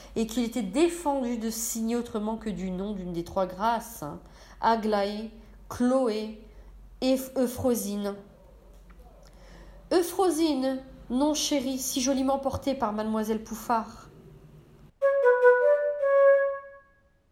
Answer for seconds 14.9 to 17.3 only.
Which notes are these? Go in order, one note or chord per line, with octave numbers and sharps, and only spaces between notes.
C#5
B4
B4
D5
C#5